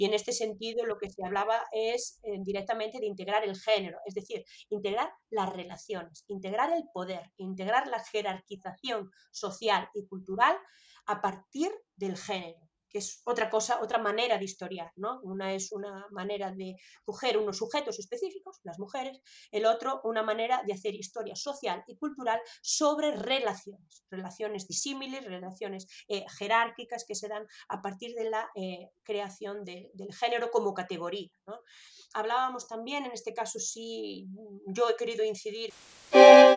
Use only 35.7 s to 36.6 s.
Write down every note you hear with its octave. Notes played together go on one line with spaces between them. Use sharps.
C4 G4 D5 G#5